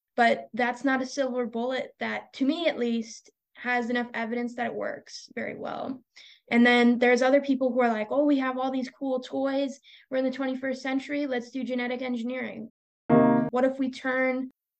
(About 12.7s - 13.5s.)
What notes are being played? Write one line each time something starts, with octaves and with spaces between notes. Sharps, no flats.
C3 D#3 A#3